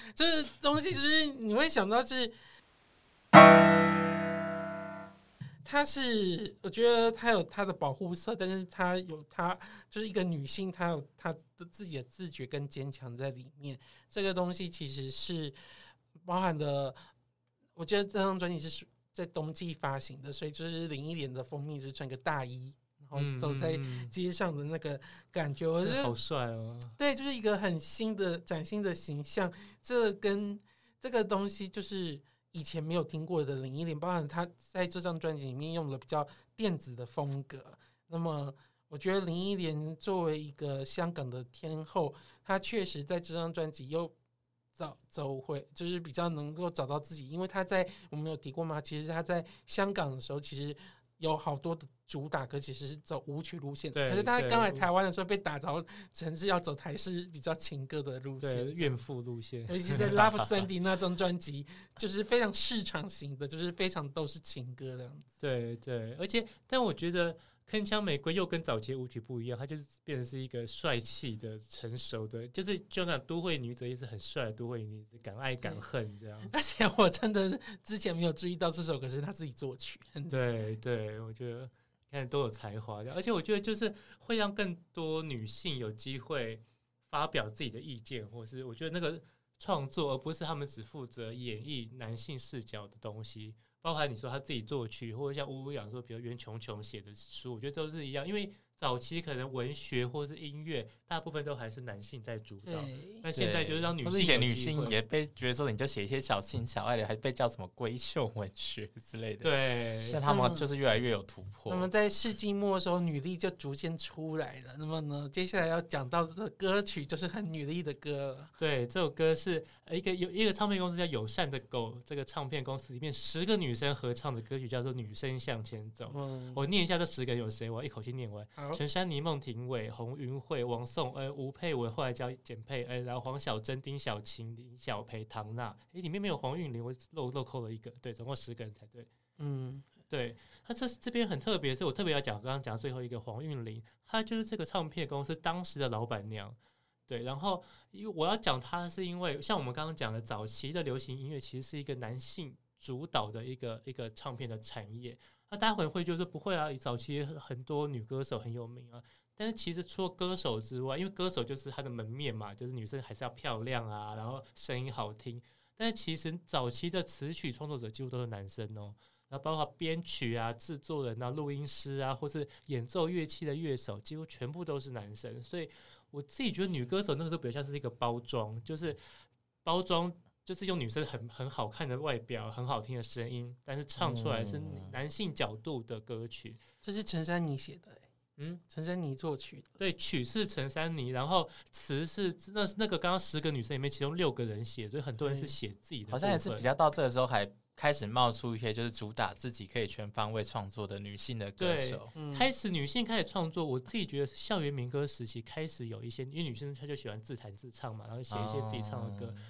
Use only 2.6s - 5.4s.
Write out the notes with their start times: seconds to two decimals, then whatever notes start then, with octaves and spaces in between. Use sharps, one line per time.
3.33 G2 E3 D#5 E5 G5 C#6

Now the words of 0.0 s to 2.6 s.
就是东西就是你会想到是。